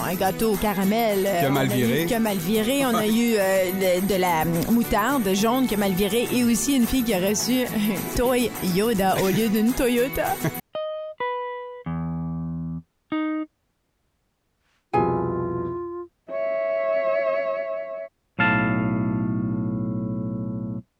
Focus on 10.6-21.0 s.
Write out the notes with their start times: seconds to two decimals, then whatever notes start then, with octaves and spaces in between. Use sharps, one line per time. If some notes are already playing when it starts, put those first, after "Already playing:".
10.75 D#5
11.20 B4
11.86 E2
13.12 D#4
14.93 C2 F2 B2 E4 F4 G#4 G#5
16.31 C#5 E5
18.39 B1 A2 F5 A5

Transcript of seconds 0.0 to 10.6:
un gâteau au caramel euh, Qui a on mal viré. a mal viré, on a eu euh, de la moutarde jaune qui a mal viré et aussi une fille qui a reçu un Toy Yoda au lieu d'une Toyota.